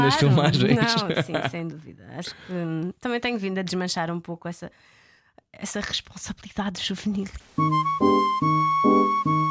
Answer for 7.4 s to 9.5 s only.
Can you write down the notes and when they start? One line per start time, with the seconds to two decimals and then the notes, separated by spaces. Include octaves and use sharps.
7.58 D#3 C#6
7.71 C6
7.84 C#6
8.00 G#3 B3 D4 G4 C6
8.42 D#3 C#6
8.84 G#3 B3 D4 G4
9.25 D#3 C#6